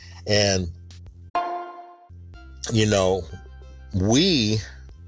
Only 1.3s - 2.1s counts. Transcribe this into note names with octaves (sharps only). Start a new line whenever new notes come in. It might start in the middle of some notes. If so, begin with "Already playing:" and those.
F4